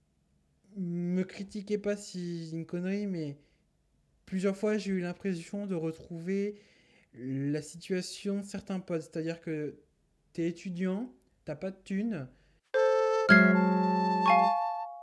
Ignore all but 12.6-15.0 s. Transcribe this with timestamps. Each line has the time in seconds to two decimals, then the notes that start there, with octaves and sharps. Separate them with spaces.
12.74 A4 C5
13.29 F#3 G#3 E5 F6 G#6 C7
13.54 A5
14.26 F5 G#5 C#6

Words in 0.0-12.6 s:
Me critiquez pas si une connerie, mais plusieurs fois, j'ai eu l'impression de retrouver la situation de certains potes. C'est-à-dire que t'es étudiant, t'as pas de thunes,